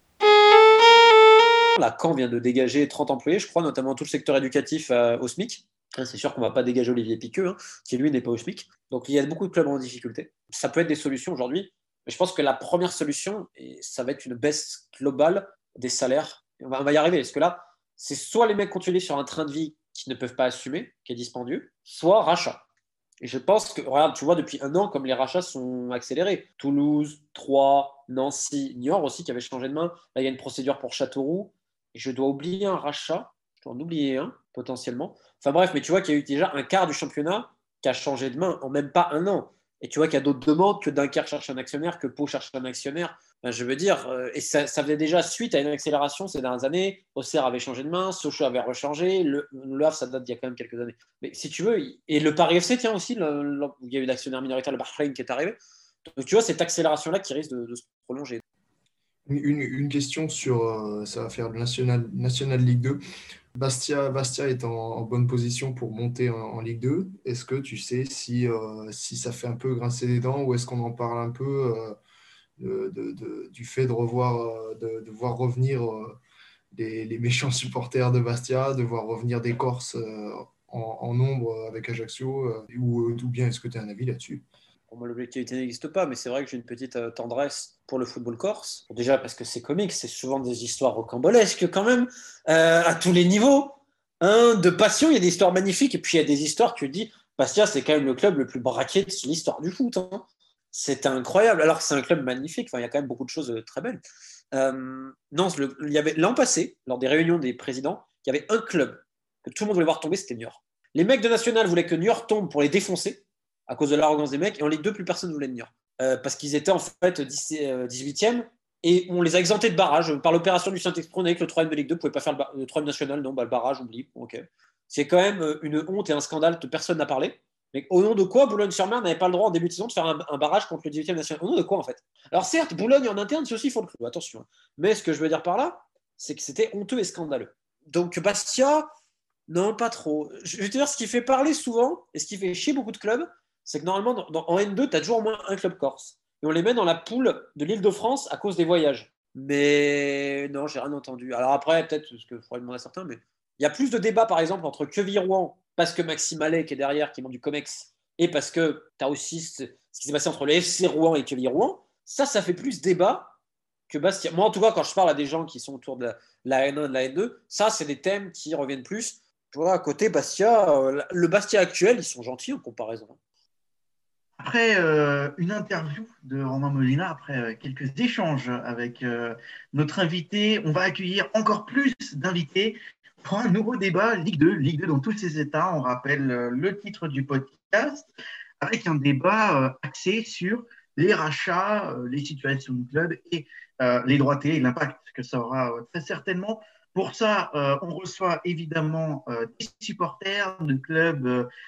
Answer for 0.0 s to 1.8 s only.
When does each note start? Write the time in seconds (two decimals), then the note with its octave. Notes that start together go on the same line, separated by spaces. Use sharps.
0.22 G#4
0.52 A4
0.81 A#4
1.10 A4
1.39 A#4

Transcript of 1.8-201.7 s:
Là, Caen vient de dégager 30 employés, je crois, notamment tout le secteur éducatif euh, au SMIC. Hein, c'est sûr qu'on ne va pas dégager Olivier Piqueux, hein, qui lui n'est pas au SMIC. Donc il y a beaucoup de clubs en difficulté. Ça peut être des solutions aujourd'hui. Mais je pense que la première solution, ça va être une baisse globale des salaires. On va, on va y arriver. Parce que là, c'est soit les mecs continuent sur un train de vie qu'ils ne peuvent pas assumer, qui est dispendieux, soit rachat. Et je pense que, regarde, tu vois, depuis un an, comme les rachats sont accélérés, Toulouse, Troyes, Nancy, Niort aussi, qui avait changé de main, là, il y a une procédure pour Châteauroux, je dois oublier un rachat, je dois en oublier un, potentiellement. Enfin bref, mais tu vois qu'il y a eu déjà un quart du championnat qui a changé de main en même pas un an. Et tu vois qu'il y a d'autres demandes, que Dunkerque cherche un actionnaire, que Pau cherche un actionnaire. je veux dire, euh, et ça, ça, faisait déjà suite à une accélération ces dernières années. Auxerre avait changé de main, Sochaux avait rechangé, le, Havre, ça date d'il y a quand même quelques années. Mais si tu veux, et le Paris FC, tiens aussi, il y a eu l'actionnaire minoritaire, le Bahreïn, qui est arrivé. Donc tu vois, cette accélération-là qui risque de, se prolonger. Une, une, question sur, euh, ça va faire le National, National League 2. Bastia, est en, bonne position pour monter en, Ligue 2. Est-ce que tu sais si, euh, si ça fait un peu grincer les dents ou est-ce qu'on en parle un peu euh, du fait de, euh, voir revenir les, les, méchants supporters de Bastia, de voir revenir des Corses en, nombre avec Ajaccio ou, ou bien est-ce que tu as un avis là-dessus? Pour moi, l'objectivité n'existe pas, mais c'est vrai que j'ai une petite euh, tendresse pour le football corse. Déjà parce que c'est comique, c'est souvent des histoires rocambolesques quand même, euh, à tous les niveaux. Hein, de passion, il y a des histoires magnifiques, et puis il y a des histoires, tu dis, Bastia, c'est quand même le club le plus braqué de l'histoire du foot. Hein. C'est incroyable, alors que c'est un club magnifique, enfin, il y a quand même beaucoup de choses euh, très belles. non, l'an passé, lors des réunions des présidents, il y avait un club que tout le monde voulait voir tomber, c'était York. Les mecs de National voulaient que York tombe pour les défoncer à cause de l'arrogance des mecs. Et en Ligue 2, plus personne ne voulait venir. Euh, parce qu'ils étaient en fait 18e euh, et on les a exemptés de barrage par l'opération du Saint-Esprit. On que le 3 de Ligue 2 ne pouvait pas faire le, 3 national. Non, bah, le barrage, oublie. Ok. C'est quand même euh, une honte et un scandale que personne n'a parlé. Mais au nom de quoi Boulogne-sur-Mer n'avait pas le droit en début de saison de faire un, barrage contre le 18e national? Au nom de quoi en fait? Alors certes, Boulogne en interne, c'est aussi font le coup, attention. Mais ce que je veux dire par là, c'est que c'était honteux et scandaleux. Donc Bastia, non, pas trop. Je vais te dire ce qui fait parler souvent et ce qui fait chier beaucoup de clubs, c'est que normalement, en N2, tu as toujours au moins un club corse. Et on les met dans la poule de l'île de France à cause des voyages. Mais non, j'ai rien entendu. Alors après, peut-être, ce que faudrait demander à certains, mais il y a plus de débats, par exemple, entre Queville-Rouen, parce que Maxime Allais, qui est derrière, qui monte du COMEX, et parce que tu as aussi ce, qui s'est passé entre le FC Rouen et Queville-Rouen. Ça, ça fait plus débat que Bastia. Moi, en tout cas, quand je parle à des gens qui sont autour de la, N1 de la N2, ça, c'est des thèmes qui reviennent plus. Tu vois, à côté Bastia, euh, le Bastia actuel, ils sont gentils en comparaison. Après euh, une interview de Romain Molina, après euh, quelques échanges avec euh, notre invité, on va accueillir encore plus d'invités pour un nouveau débat Ligue 2, Ligue 2 dans tous ses états. On rappelle le titre du podcast avec un débat axé sur les rachats, les situations du club et les droits télé l'impact que ça aura très certainement. Pour ça, on reçoit évidemment des supporters de clubs